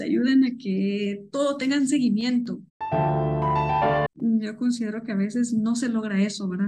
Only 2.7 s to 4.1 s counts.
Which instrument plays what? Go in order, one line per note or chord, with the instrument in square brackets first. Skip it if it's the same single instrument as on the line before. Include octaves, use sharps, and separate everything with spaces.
[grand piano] A5
D2 D3 F3 E5 G5
B5
A5
G5
D3 A3 D5 F5